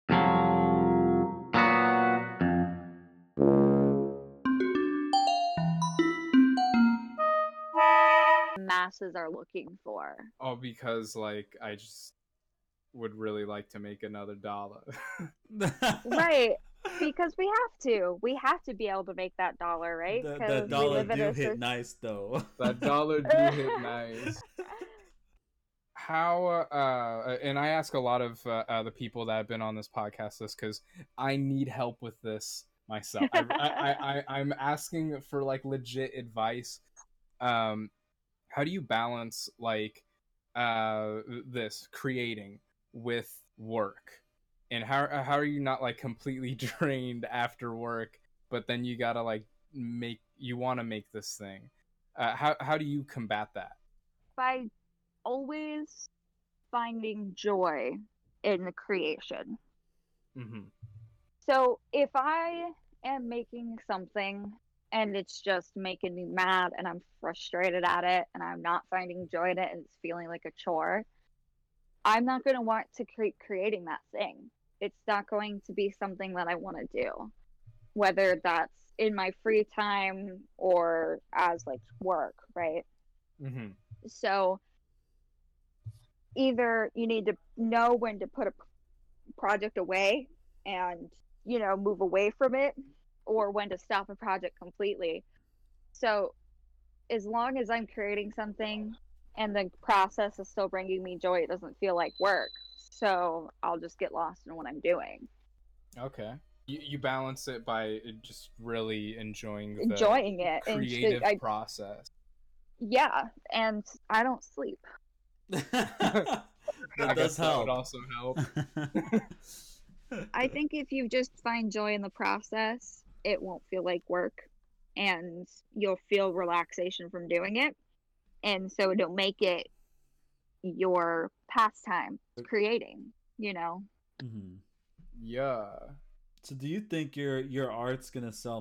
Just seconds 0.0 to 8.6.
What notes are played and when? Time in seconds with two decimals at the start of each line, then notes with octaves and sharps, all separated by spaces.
0.10 C2 F2 F3 F#3
1.54 A#2 F#3 B3 F#4
2.41 F2
3.38 C#2
4.45 C4
4.60 F#4
4.75 D4
5.13 G5
5.27 F5
5.57 E3
5.82 B5
5.99 E4
6.33 C4
6.57 F#5
6.74 A#3
7.19 D#5
7.75 E4 D#5 A5 B5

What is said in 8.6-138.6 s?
masses are looking for. Oh, because like I just would really like to make another dollar. right. Because we have to. We have to be able to make that dollar, right? The, 'Cause the we dollar do hit soc- nice though. that dollar do hit nice. How uh, and I ask a lot of uh, uh, the people that have been on this podcast this because I need help with this myself. I, I, I, I'm asking for like legit advice. Um, how do you balance like uh, this creating with work, and how how are you not like completely drained after work, but then you gotta like make you want to make this thing? Uh, how how do you combat that? by always finding joy in the creation. Mm-hmm. So if I am making something and it's just making me mad and I'm frustrated at it and I'm not finding joy in it and it's feeling like a chore, I'm not going to want to keep creating that thing. It's not going to be something that I want to do, whether that's in my free time or as like work, right? Mm-hmm. So either you need to know when to put a project away and, you know, move away from it or when to stop a project completely. So as long as I'm creating something and the process is still bringing me joy, it doesn't feel like work. So I'll just get lost in what I'm doing. Okay. You, you balance it by uh, just really enjoying the Enjoying it and sh- creative I- process. Yeah, and I don't sleep. that I does guess that would help. also help. I think if you just find joy in the process, it won't feel like work and you'll feel relaxation from doing it. And so it'll make it your pastime creating, you know? Mm-hmm. Yeah. So do you think your your art's gonna sell